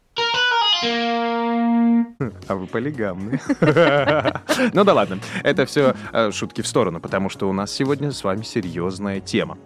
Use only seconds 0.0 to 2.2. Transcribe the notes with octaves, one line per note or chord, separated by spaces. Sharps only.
A#4
B4
A#4
G#4
F4
A#3